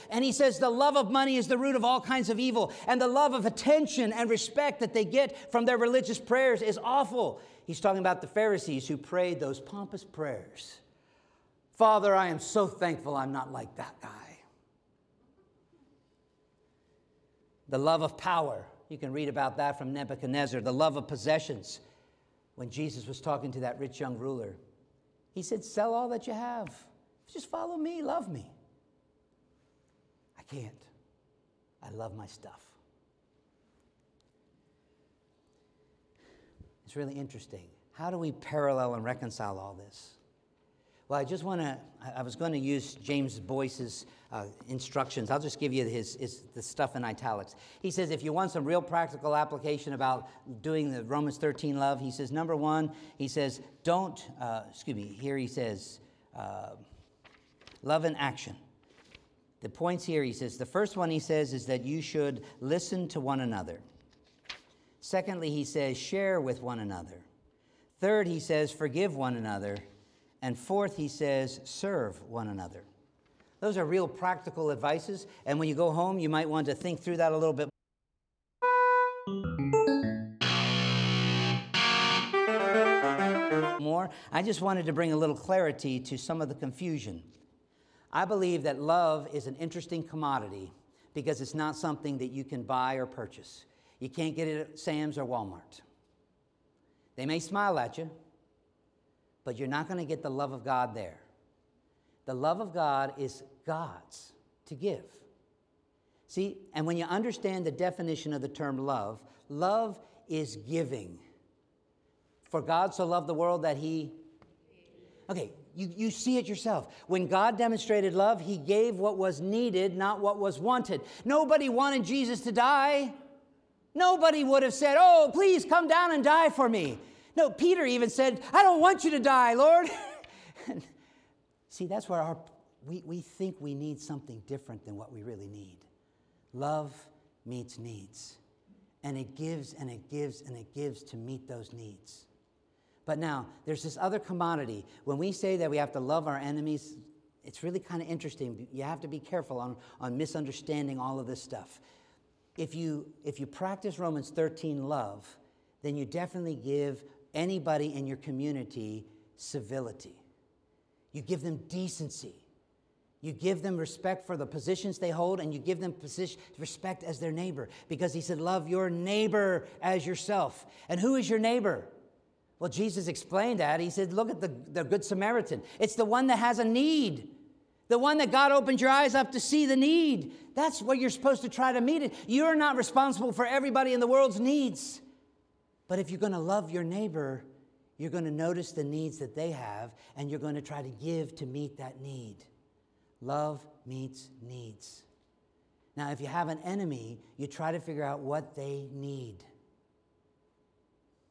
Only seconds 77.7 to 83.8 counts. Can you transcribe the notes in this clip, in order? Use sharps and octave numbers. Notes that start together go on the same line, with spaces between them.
B4
G3
E2
C#3
A4
C#4
A2
B1
F#3 A#3
G4
A3
G3
A3
G4
C#3
G3
E4
D#3
F4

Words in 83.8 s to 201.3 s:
more. I just wanted to bring a little clarity to some of the confusion. I believe that love is an interesting commodity because it's not something that you can buy or purchase. You can't get it at Sam's or Walmart. They may smile at you, but you're not going to get the love of God there. The love of God is God's to give. See, and when you understand the definition of the term love, love is giving. For God so loved the world that he. Okay, you, you see it yourself. When God demonstrated love, he gave what was needed, not what was wanted. Nobody wanted Jesus to die. Nobody would have said, Oh, please come down and die for me. No, Peter even said, I don't want you to die, Lord. See, that's where our, we, we think we need something different than what we really need. Love meets needs. And it gives and it gives and it gives to meet those needs. But now, there's this other commodity. When we say that we have to love our enemies, it's really kind of interesting. You have to be careful on, on misunderstanding all of this stuff. If you, if you practice Romans 13 love, then you definitely give anybody in your community civility. You give them decency. You give them respect for the positions they hold, and you give them position, respect as their neighbor. Because he said, Love your neighbor as yourself. And who is your neighbor? Well, Jesus explained that. He said, Look at the, the Good Samaritan. It's the one that has a need, the one that God opened your eyes up to see the need. That's what you're supposed to try to meet it. You're not responsible for everybody in the world's needs. But if you're going to love your neighbor, you're going to notice the needs that they have, and you're going to try to give to meet that need. Love meets needs. Now, if you have an enemy, you try to figure out what they need.